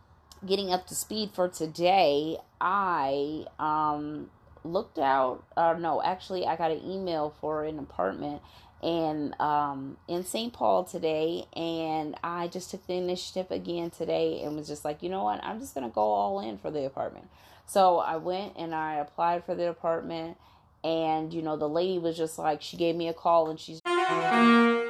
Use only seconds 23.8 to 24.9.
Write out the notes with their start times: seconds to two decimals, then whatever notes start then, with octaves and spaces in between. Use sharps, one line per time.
23.86 F4
23.97 F#4
24.09 E3
24.20 F#4
24.31 A#3